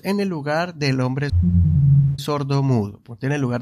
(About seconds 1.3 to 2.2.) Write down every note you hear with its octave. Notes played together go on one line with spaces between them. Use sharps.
F2
F3
F2
D#3
C#3